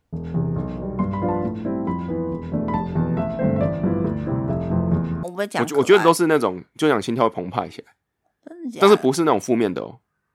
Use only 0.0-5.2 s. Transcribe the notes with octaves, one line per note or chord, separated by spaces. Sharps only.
E1
E2 C3
B1
B2 G3
G2 C6
B5
F3 B3 D4 F4
A5
A2
G3 C4 E4
F2 B5
E3 B3
E1
E2 B2 A3 D4
B5
F1 A5
E2 B2 B3
A1 E5
G2 D3 A3 C4 C5
E5
A1 D5
G2 F3 B3 E4
D2
C3 G3 C4 E4
F1 E5
F2 C3 E3 A3
E2